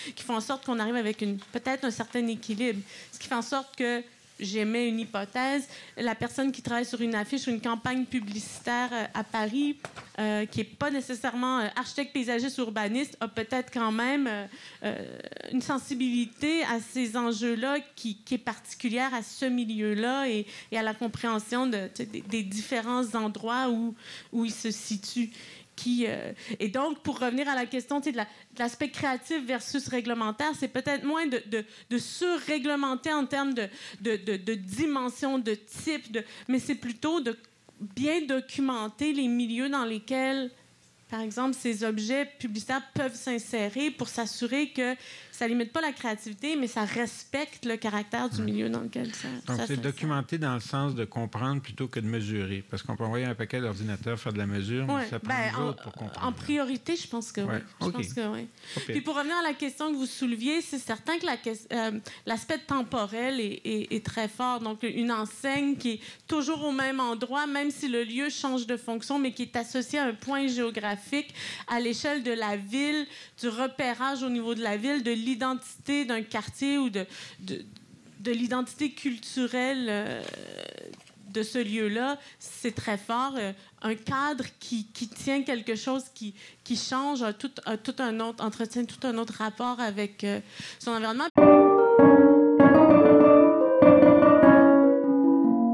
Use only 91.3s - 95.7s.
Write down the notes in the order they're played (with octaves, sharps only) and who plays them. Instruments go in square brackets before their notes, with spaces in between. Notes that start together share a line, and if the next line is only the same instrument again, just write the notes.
[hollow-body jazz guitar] D4 [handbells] G4
[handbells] A#4
A#4
[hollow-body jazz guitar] C#4 [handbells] D4
[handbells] A#4
D4
[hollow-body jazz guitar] C#4 [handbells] E4
[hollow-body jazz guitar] D#4
[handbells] E4
[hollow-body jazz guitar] D4
[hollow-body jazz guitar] D4 [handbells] A4
[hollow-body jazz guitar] D4 [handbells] D#5
[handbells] E4
C5
[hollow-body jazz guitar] D4 [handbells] E4
[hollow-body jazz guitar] D4 [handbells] E4
[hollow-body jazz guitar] D4 [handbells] D#5
[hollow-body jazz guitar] C#4 [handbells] E4
[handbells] E4
B4
C#4
E4
A#3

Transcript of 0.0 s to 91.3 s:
qui font en sorte qu'on arrive avec peut-être un certain équilibre. Ce qui fait en sorte que j'émets une hypothèse. La personne qui travaille sur une affiche ou une campagne publicitaire euh, à Paris, euh, qui n'est pas nécessairement euh, architecte, paysagiste, urbaniste, a peut-être quand même une sensibilité à ces enjeux-là qui, est particulière à ce milieu-là et, à la compréhension de, des différents endroits où, où il se situe. Euh, et donc, pour revenir à la question de l'aspect créatif versus réglementaire, c'est peut-être moins de, de, de surréglementer en termes de, de, dimension, de type, mais c'est plutôt de bien documenter les milieux dans lesquels par exemple, ces objets publicitaires peuvent s'insérer pour s'assurer que ça limite pas la créativité, mais ça respecte le caractère du milieu dans lequel ça. Donc, c'est documenter dans le sens de comprendre plutôt que de mesurer. Parce qu'on peut envoyer un paquet d'ordinateurs faire de la mesure, mais ça prend ben, en, pour comprendre. En priorité, je pense que oui. Je pense que oui. Puis pour revenir à la question que vous souleviez, c'est certain que euh, l'aspect temporel est, est, très fort. Donc, une enseigne qui est toujours au même endroit, même si le lieu change de fonction, mais qui est associé à un point géographique à l'échelle de la ville, du repérage au niveau de la ville, de l'identité d'un quartier ou de, de, de l'identité culturelle euh, de ce lieu-là, c'est très fort. Euh, un cadre qui, qui, tient quelque chose qui, qui change, tout, tout, un autre, entretient tout un autre rapport avec euh, son environnement.